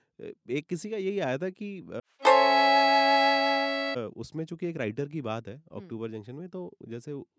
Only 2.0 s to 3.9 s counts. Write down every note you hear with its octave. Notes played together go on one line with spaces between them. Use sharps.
C#4 A4 C5 C#5 E5 G#5